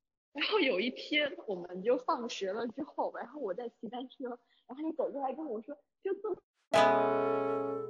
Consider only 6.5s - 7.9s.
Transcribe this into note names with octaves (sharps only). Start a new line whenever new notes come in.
B2 G#3 B3 C#4 A4 E5 G#5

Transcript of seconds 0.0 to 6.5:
然后有一天，我们就放学了之后，然后我在骑单车，然后他就走过来跟我说，就这